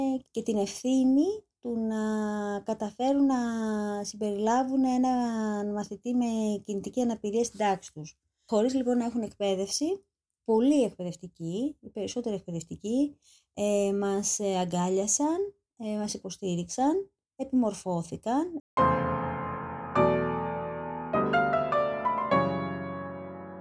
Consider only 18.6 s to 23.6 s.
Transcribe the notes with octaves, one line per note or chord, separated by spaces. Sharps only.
F1 E2 C#3 C5 C6
E2 B2 F#3 A3 D5 D6
D2 D3 G3 B3 D#5 D#6
F5 F6
E5 E6
D5 D6
B5
C6
F#2 C#3 E3 G3 C#5 C#6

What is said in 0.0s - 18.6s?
και την ευθύνη του να καταφέρουν να συμπεριλάβουν έναν μαθητή με κινητική αναπηρία στην τάξη τους. Χωρίς λοιπόν να έχουν εκπαίδευση, πολλοί εκπαιδευτικοί, οι περισσότεροι εκπαιδευτικοί, ε, μας αγκάλιασαν, ε, μας υποστήριξαν, επιμορφώθηκαν,